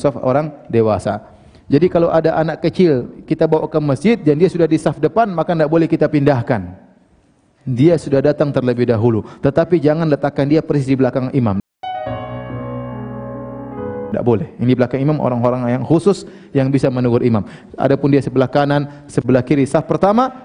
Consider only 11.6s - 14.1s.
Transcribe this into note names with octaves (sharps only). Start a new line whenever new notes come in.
F#5
D#5
B1 C#5
B2
G#3
C#4
G#4
G#2 B4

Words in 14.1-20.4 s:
Tidak boleh. Ini belakang imam orang-orang yang khusus yang bisa menegur imam. Adapun dia sebelah kanan, sebelah kiri. Saf pertama,